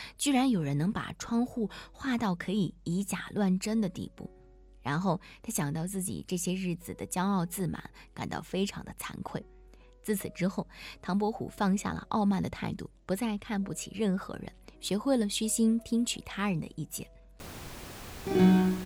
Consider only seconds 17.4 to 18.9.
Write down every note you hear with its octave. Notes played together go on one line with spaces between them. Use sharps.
F#3 D#4 F#4 G4